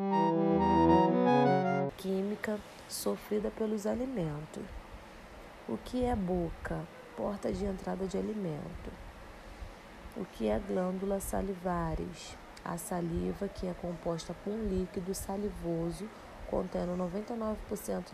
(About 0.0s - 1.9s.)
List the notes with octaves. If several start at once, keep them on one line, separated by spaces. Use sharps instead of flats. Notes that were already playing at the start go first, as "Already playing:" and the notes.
Already playing: G3
E3 A#5
G3
E2
A#5
E3
F#3 A#5
B3
C#3 G#5
F#3 F#5
C#3 F5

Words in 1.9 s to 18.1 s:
química sofrida pelos alimentos. O que é boca? Porta de entrada de alimento. O que é glândula salivares? A saliva que é composta por um líquido salivoso contendo 99%